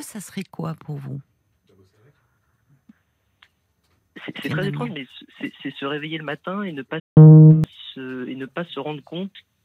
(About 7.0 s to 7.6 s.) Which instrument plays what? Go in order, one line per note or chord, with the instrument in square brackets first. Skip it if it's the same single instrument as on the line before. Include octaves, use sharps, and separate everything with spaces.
[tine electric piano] D#3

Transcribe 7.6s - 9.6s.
se, et ne pas se rendre compte